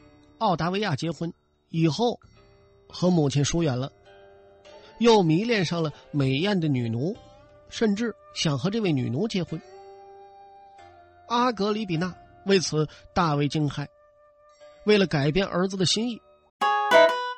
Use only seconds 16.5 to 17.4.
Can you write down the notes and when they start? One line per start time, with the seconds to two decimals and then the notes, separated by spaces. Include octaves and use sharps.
16.61 G#4 C#5
16.91 D#4 E4 B4
17.09 B4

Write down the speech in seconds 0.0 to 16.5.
奥达维亚结婚以后，和母亲疏远了，又迷恋上了美艳的女奴，甚至想和这位女奴结婚。阿格里比娜。为此大为惊骇，为了改变儿子的心意，